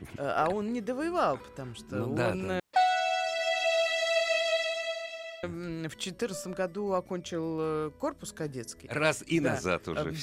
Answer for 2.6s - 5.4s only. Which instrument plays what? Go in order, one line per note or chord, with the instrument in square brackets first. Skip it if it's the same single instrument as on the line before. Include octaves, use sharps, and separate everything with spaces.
[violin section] E5 [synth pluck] F#5